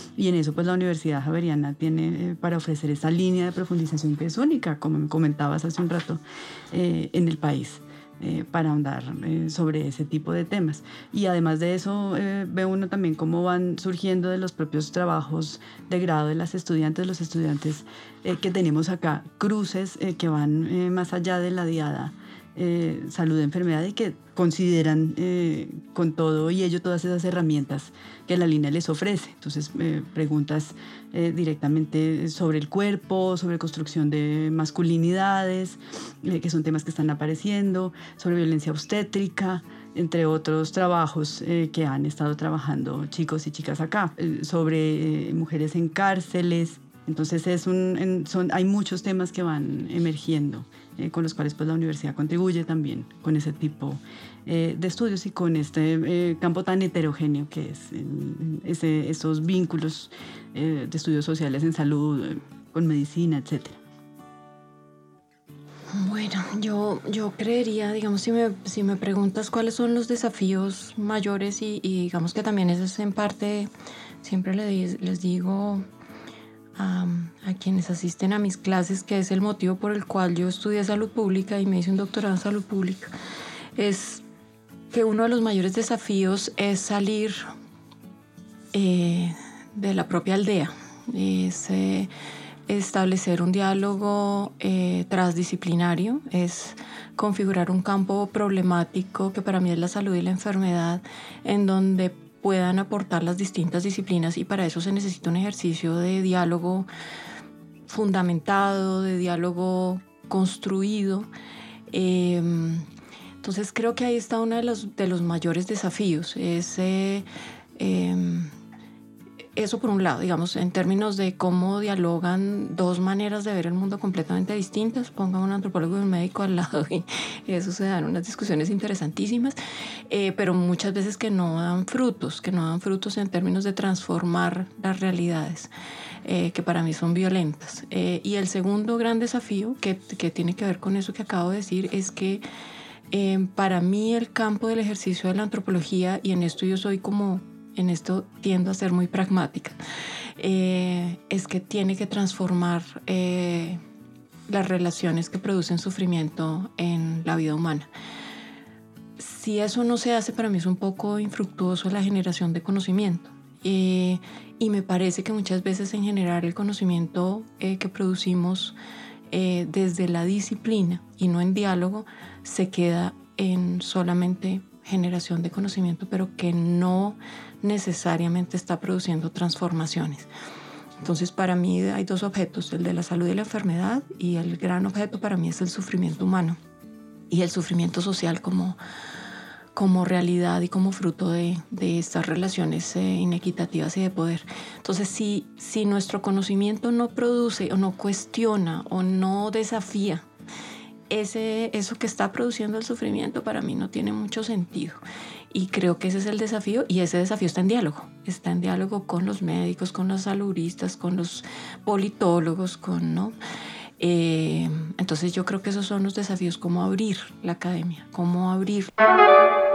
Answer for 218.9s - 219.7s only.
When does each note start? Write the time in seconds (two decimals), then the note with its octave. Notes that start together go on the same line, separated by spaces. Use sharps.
218.98 A3
219.07 F#4
219.17 G#4
219.27 D5